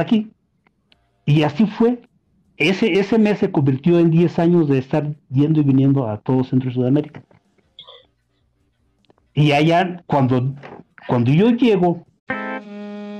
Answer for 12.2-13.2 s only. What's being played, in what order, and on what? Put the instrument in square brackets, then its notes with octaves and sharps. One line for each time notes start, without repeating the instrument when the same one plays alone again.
[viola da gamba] G#3 [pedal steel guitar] C4 E4 A4
[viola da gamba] G#3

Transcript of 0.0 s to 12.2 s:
aquí. Y así fue. Ese, ese mes se convirtió en 10 años de estar yendo y viniendo a todo Centro y Sudamérica. Y allá, cuando, cuando yo llego